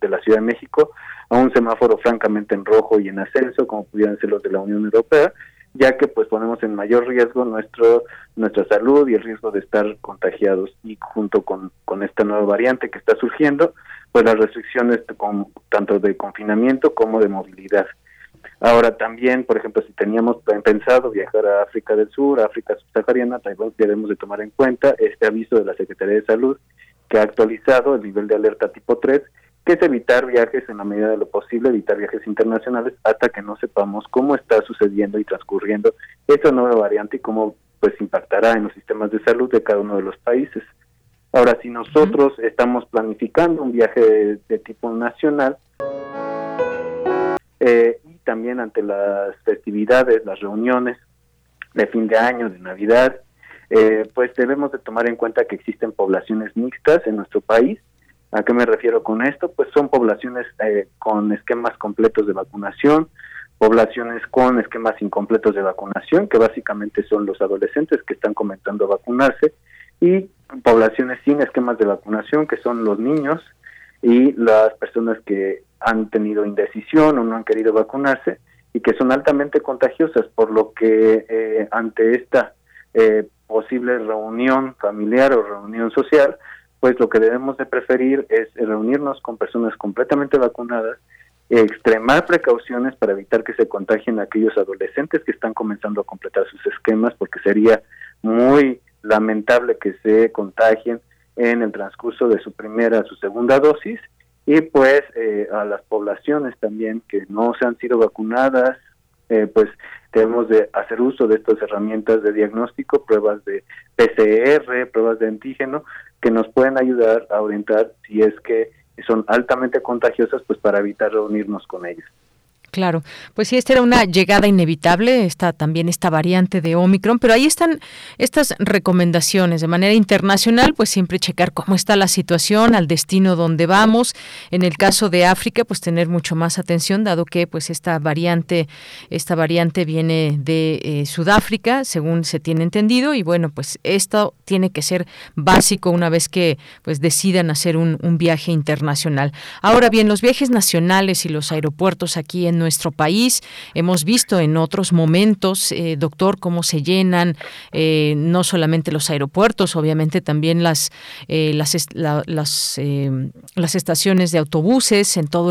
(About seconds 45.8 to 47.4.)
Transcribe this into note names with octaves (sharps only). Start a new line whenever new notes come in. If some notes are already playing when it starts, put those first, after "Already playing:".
Already playing: C#3 C#5
E3 A3 C#4
E2 B4
E3 C#4 E4 F#4